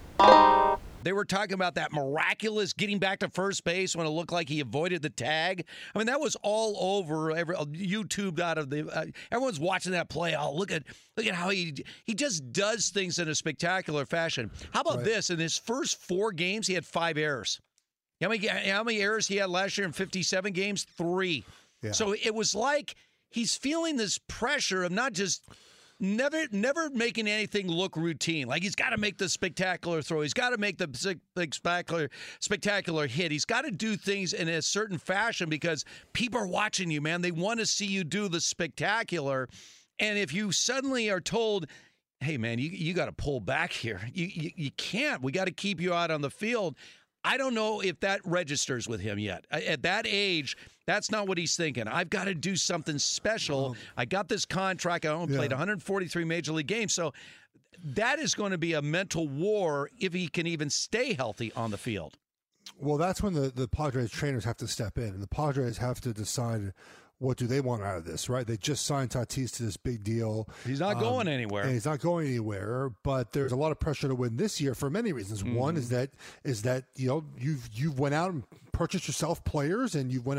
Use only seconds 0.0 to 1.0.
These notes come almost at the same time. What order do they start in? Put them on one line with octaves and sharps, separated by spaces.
G3 G#3 C5 D#4